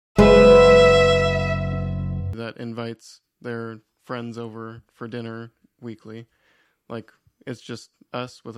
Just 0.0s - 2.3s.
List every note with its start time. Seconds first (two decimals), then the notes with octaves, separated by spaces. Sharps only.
0.18 F#1 G#3 B3 B4 C5 E5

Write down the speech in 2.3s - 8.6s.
that invites their friends over for dinner weekly. Like it's just us with